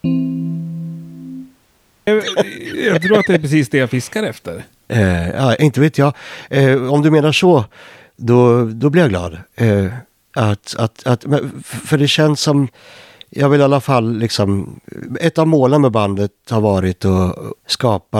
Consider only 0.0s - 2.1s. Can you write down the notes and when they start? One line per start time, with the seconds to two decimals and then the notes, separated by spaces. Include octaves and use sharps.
0.04 E3 C4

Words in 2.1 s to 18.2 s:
är, Jag tror att det är precis det jag fiskar efter. Eh, ja, inte vet jag. Eh, om du menar så, då, då blir jag glad. Eh, att, att, att, för det känns som, jag vill i alla fall liksom, ett av målen med bandet har varit att skapa